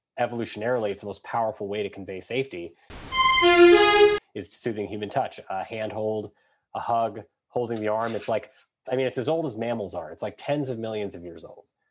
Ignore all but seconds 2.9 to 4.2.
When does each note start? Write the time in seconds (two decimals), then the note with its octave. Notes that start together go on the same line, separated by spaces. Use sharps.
3.11 C6
3.41 F4
3.70 G#4